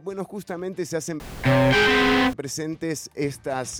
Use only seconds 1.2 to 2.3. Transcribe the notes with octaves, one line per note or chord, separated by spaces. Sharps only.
C3 C#5
G#3 G#4 G5
B3 C4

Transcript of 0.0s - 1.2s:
bueno, justamente se hacen